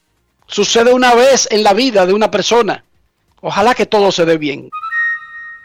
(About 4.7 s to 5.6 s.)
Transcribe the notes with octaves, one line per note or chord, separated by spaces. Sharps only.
D#6
E6
A#6